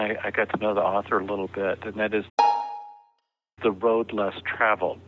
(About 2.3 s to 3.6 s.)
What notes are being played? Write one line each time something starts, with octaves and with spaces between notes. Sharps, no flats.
G#5 A#5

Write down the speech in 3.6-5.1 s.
The Road Less Traveled